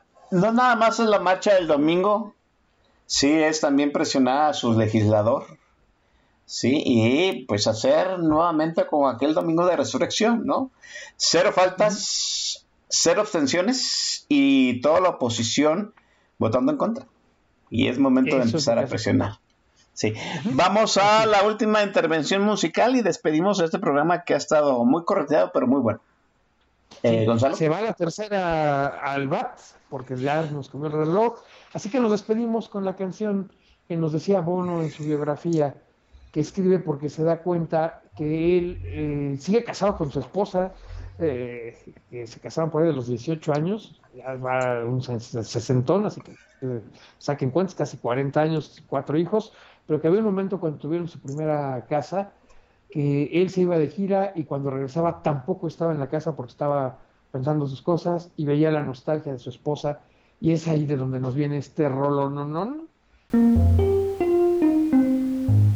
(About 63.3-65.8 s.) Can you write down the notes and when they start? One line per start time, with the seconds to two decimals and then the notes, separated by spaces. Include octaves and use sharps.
63.34 A#3
63.56 F2
63.79 G4
64.21 F4
64.62 D#4
64.93 C4
65.48 G#2